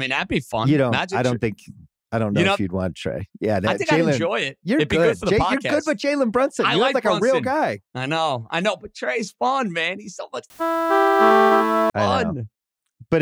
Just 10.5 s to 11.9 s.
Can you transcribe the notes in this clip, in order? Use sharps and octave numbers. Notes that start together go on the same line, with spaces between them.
E4
G4
A3
E4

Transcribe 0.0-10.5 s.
mean, that'd be fun. you don't. Imagine I don't think. I don't know You know- if you'd want Trae. Yeah, I that think I'd enjoy it. You're It'd be good. good for the Jay- podcast. You're good with Jalen Brunson. I You're like like, a real guy. I know, I know, but Trae's fun, man. He's so much